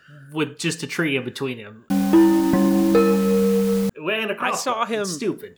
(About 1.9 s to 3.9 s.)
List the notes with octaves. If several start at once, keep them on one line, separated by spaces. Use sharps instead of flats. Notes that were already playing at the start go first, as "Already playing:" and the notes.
Already playing: G3 C#4
E4
G3
A#4